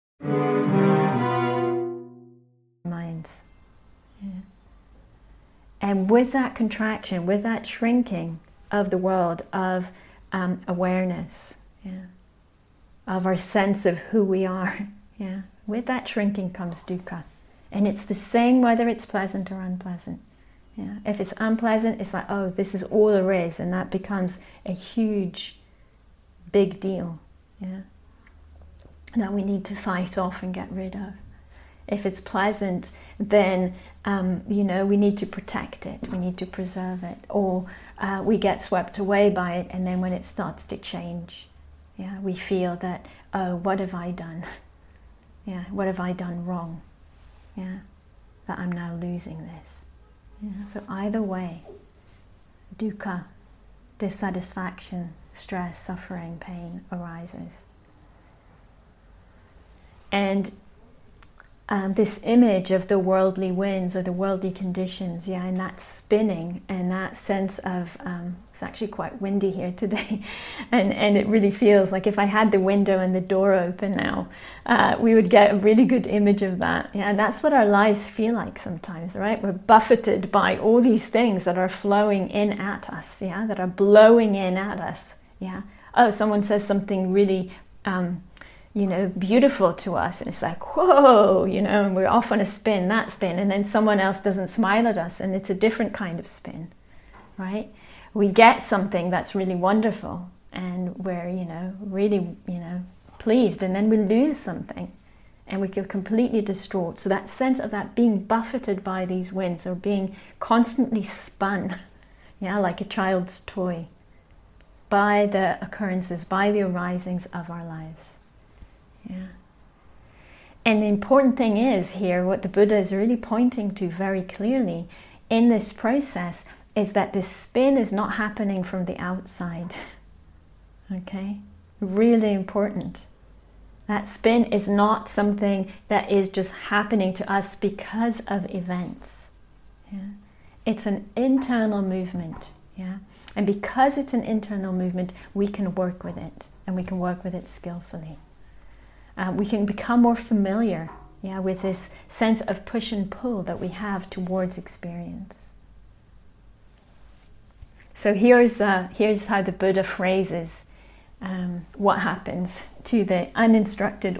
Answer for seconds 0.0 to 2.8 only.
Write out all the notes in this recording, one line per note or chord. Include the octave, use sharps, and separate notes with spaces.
D3 G#3 B3
C3 D#3 G3
B2 B3 F4 B4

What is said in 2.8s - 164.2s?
minds. Yeah. And with that contraction, with that shrinking of the world, of um, awareness, yeah, of our sense of who we are, yeah, with that shrinking comes dukkha. And it's the same whether it's pleasant or unpleasant. Yeah. If it's unpleasant, it's like, oh, this is all there is, and that becomes a huge, big deal. Yeah. That we need to fight off and get rid of. If it's pleasant, then um, you know we need to protect it, we need to preserve it, or uh, we get swept away by it, and then when it starts to change, yeah, we feel that oh, what have I done? Yeah, what have I done wrong? Yeah, that I'm now losing this. Yeah, so either way, dukkha, dissatisfaction, stress, suffering, pain arises. And um, this image of the worldly winds or the worldly conditions, yeah, and that spinning and that sense of um, it's actually quite windy here today, and and it really feels like if I had the window and the door open now, uh, we would get a really good image of that. Yeah, and that's what our lives feel like sometimes, right? We're buffeted by all these things that are flowing in at us, yeah, that are blowing in at us, yeah. Oh, someone says something really. Um, you know, beautiful to us. And it's like, whoa, you know, and we're off on a spin, that spin. And then someone else doesn't smile at us and it's a different kind of spin, right? We get something that's really wonderful and we're, you know, really, you know, pleased. And then we lose something and we get completely distraught. So that sense of that being buffeted by these winds or being constantly spun, yeah, like a child's toy by the occurrences, by the arisings of our lives. Yeah. And the important thing is here, what the Buddha is really pointing to very clearly in this process is that this spin is not happening from the outside. okay? Really important. That spin is not something that is just happening to us because of events. Yeah? It's an internal movement. Yeah? And because it's an internal movement, we can work with it and we can work with it skillfully uh, we can become more familiar yeah, with this sense of push and pull that we have towards experience. So here's, uh, here's how the Buddha phrases um, what happens to the uninstructed,